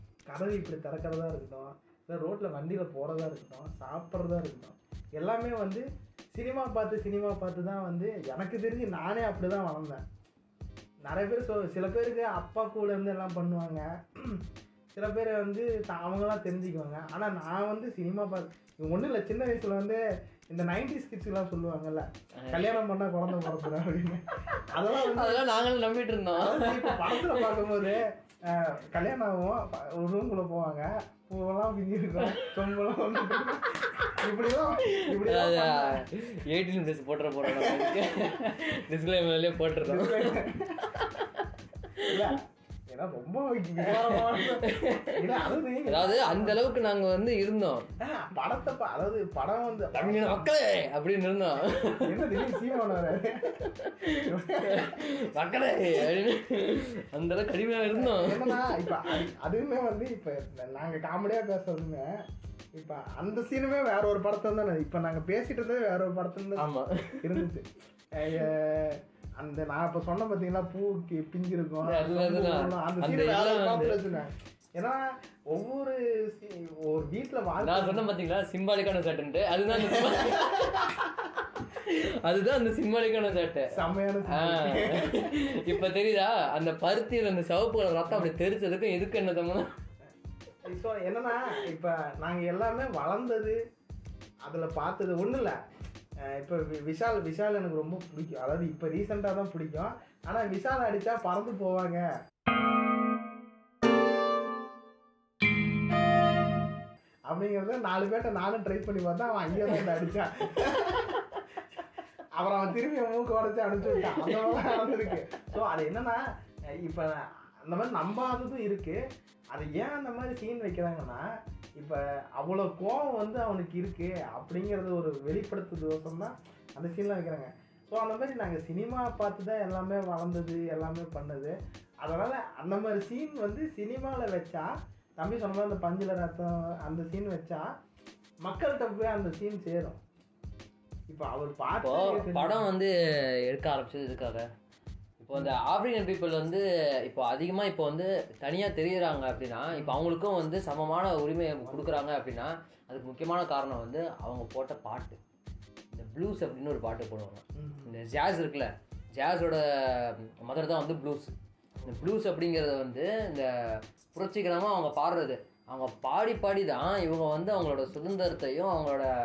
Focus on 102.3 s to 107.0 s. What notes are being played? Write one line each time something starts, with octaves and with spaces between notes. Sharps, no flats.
A3 B3 D#5 F5 G5
A#3 C4 G4 A4 D5
D#2 A2 G#3 C7 D7
F4 D#5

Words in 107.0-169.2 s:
அப்படிங்கிறத நாலு பேர்ட்ட நானும் ட்ரை பண்ணி பார்த்தா அவன் அங்கேயே தான் அடித்தான் அடிச்சான். அப்புறம் அவன் திரும்பி அவன் மூக்கு உடச்சி அனுப்பிச்சு விட்டான். அந்த மாதிரி நடந்திருக்கு. ஸோ அது என்னன்னா இப்போ அந்த மாதிரி நம்பாததும் இருக்குது அது ஏன் அந்த மாதிரி சீன் வைக்கிறாங்கன்னா இப்போ அவ்வளோ கோவம் வந்து அவனுக்கு இருக்குது அப்படிங்கிறத ஒரு வெளிப்படுத்துதோசம் தான் அந்த சீன்லாம் வைக்கிறாங்க. ஸோ அந்த மாதிரி நாங்கள் சினிமா பார்த்து தான் எல்லாமே வளர்ந்தது எல்லாமே பண்ணது. அதனால அந்த மாதிரி சீன் வந்து சினிமாவில் வச்சா தம்பி சொன்ன மாதிரி அந்த பஞ்சில ரத்தம் அந்த சீன் வச்சா மக்கள்கிட்ட போய் அந்த சீன் சேரும். இப்போ அவர் பார்த்து படம் வந்து எடுக்க ஆரம்பிச்சது இதுக்காக இப்போ இந்த ஆப்பிரிக்கன் பீப்புள் வந்து இப்போ அதிகமாக இப்போ வந்து தனியாக தெரியுறாங்க அப்படின்னா இப்போ அவங்களுக்கும் வந்து சமமான உரிமை கொடுக்குறாங்க அப்படின்னா அதுக்கு முக்கியமான காரணம் வந்து அவங்க போட்ட பாட்டு. ப்ளூஸ் அப்படின்னு ஒரு பாட்டு போடுவாங்க. இந்த ஜாஸ் இருக்குல்ல ஜாஸோட மதர் தான் வந்து ப்ளூஸ் இந்த ப்ளூஸ் அப்படிங்கிறது வந்து இந்த புரட்சிகரமாக அவங்க பாடுறது. அவங்க பாடி பாடி தான் இவங்க வந்து அவங்களோட சுதந்திரத்தையும் அவங்களோட